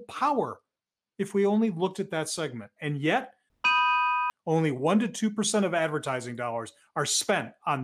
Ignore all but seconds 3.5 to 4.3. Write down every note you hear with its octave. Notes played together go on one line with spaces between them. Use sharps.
B5 D#6 G6 D#7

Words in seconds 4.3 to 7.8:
only 1% to 2% of advertising dollars are spent on